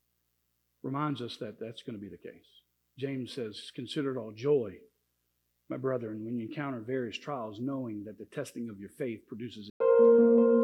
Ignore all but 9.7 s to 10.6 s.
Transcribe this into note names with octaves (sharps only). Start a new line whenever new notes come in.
A#4 C5
A#3
A#3
C5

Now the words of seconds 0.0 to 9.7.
reminds us that that's going to be the case. James says, Consider it all joy, my brethren, when you encounter various trials, knowing that the testing of your faith produces